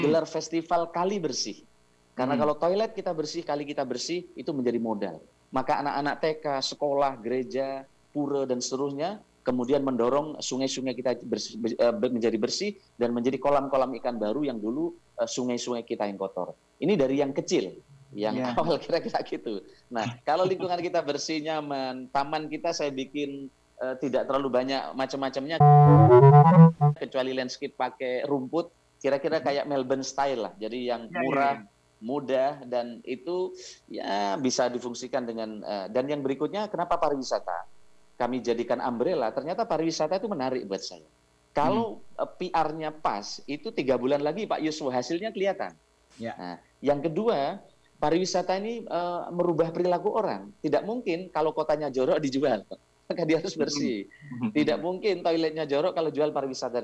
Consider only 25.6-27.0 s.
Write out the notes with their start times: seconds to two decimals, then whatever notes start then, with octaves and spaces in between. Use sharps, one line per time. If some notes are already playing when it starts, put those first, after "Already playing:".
Already playing: D3
25.85 G2
25.97 A2
26.08 B2
26.19 C#3
26.30 D3
26.42 E3
26.51 F#3
26.55 E3
26.81 D3